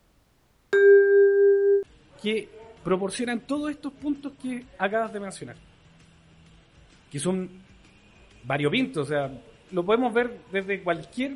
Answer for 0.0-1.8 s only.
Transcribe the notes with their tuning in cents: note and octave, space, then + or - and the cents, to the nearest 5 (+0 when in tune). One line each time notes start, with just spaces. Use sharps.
G4 +30